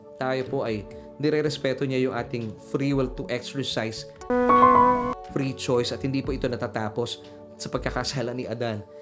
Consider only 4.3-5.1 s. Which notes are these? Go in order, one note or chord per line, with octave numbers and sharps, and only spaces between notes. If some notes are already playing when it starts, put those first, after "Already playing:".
Already playing: B3
C#6
C6
B5